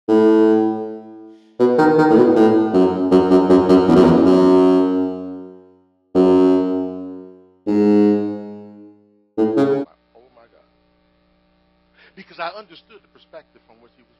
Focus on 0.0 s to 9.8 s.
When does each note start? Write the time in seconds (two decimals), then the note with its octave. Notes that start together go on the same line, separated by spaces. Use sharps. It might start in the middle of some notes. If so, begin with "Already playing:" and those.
0.08 A2
1.59 B2
1.78 D#3
1.98 D#3
2.10 A2
2.17 B2
2.36 A2
2.74 F#2
3.11 F#2
3.30 F#2
3.49 F#2
3.69 F#2
3.88 E2
3.95 F#2
4.03 E2
4.25 F#2
6.15 F#2
7.67 G#2
9.38 A2
9.57 C#3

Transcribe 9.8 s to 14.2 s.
like, oh my God, because I understood the perspective from which he was